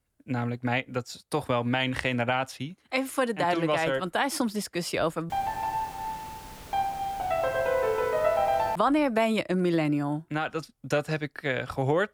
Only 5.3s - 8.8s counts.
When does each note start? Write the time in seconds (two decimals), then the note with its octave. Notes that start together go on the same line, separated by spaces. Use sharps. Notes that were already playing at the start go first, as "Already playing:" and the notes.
5.32 G5
5.47 A5
5.63 A5
6.73 G5
7.20 F#5
7.31 E5
7.43 C5
7.55 C5
7.66 B4
7.83 A4
7.98 B4
8.13 D#5
8.24 E5
8.37 G5
8.48 G5
8.60 A5